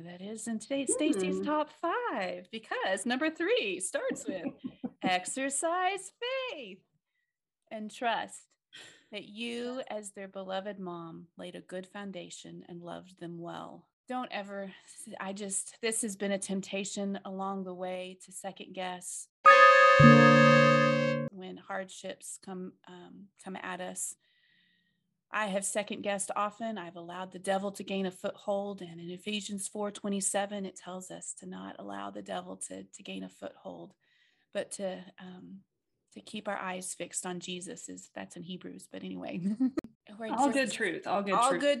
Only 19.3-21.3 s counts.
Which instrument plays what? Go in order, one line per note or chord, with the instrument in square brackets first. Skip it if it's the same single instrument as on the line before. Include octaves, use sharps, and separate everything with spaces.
[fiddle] C5 C#5 [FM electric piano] D#6 G#6 A6
[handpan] D3 A#3